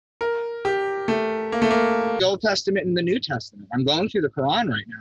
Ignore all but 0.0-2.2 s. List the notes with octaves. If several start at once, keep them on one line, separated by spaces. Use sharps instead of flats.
A#4
G4
A3
A#3
A3
A#3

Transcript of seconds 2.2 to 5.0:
the Old Testament and the New Testament. I'm going through the Quran right now.